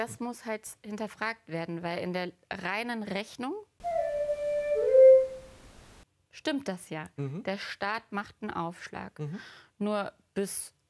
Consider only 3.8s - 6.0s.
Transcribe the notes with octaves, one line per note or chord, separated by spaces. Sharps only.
F5
E5
D5
D5
A4
B4
C5